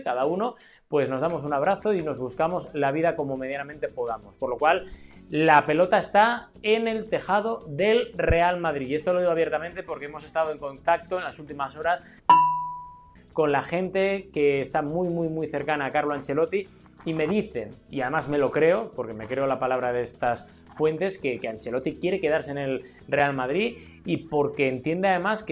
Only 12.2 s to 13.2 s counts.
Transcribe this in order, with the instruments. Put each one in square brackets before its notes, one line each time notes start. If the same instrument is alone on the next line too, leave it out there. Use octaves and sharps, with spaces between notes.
[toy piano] B5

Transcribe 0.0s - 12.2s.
cada uno pues nos damos un abrazo y nos buscamos la vida como medianamente podamos. Por lo cual la pelota está en el tejado del Real Madrid. Y esto lo digo abiertamente porque hemos estado en contacto en las últimas horas